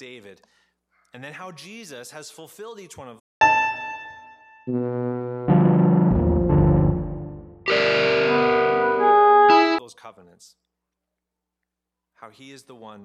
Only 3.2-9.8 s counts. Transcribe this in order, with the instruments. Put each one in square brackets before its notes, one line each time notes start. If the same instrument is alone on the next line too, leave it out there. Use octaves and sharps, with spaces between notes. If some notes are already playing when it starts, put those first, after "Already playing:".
[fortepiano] A5
[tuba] B2
[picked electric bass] D3 F3 G3
[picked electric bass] A1 D#2 [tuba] F3
[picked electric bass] G1 D#2 D3
[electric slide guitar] G4 A#4 D5
[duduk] B3
G#4
[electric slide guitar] E4